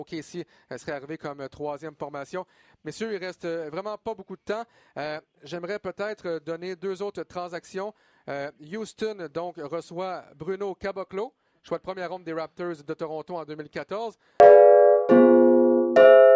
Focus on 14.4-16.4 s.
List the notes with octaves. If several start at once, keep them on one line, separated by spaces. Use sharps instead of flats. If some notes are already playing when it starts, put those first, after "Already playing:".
Already playing: G#4 B4 D5 F5
B3 F4 G#4 C5
G#4 C5 E5